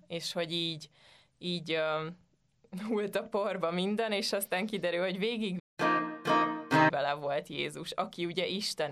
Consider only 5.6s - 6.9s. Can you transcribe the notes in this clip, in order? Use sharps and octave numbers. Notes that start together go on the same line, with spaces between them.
F3 A#3 D#4
F3 A#3 D#4
C3 D#3 C4 D#4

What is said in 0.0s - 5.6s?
és hogy így, így hult a porba minden, és aztán kiderül, hogy végig